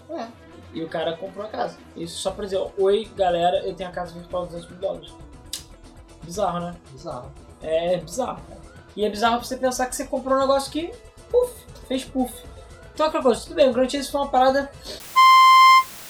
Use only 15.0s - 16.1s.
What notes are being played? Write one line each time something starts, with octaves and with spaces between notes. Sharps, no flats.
C6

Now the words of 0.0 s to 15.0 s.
É. E o cara comprou a casa. Isso só pra dizer, oi galera, eu tenho a casa virtual de 200 mil dólares. Bizarro, né? Bizarro. É bizarro, cara. E é bizarro pra você pensar que você comprou um negócio que, puf, fez puff. Então aquela coisa, tudo bem, o Grand Chase foi uma parada